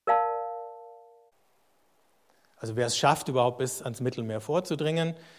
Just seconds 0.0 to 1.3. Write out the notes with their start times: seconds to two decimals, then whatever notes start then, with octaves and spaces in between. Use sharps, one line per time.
0.07 A#4 D5 F5 A5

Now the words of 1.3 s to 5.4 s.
Also wer es schafft, überhaupt bis ans Mittelmeer vorzudringen